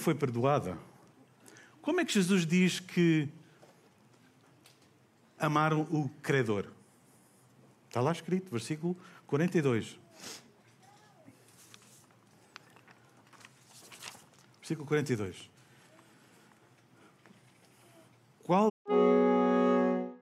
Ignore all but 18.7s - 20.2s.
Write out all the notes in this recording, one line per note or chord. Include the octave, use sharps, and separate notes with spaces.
F#3 B3 G#4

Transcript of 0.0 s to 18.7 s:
foi perdoada, como é que Jesus diz que amaram o credor? Está lá escrito, versículo 42. Versículo 42. Qual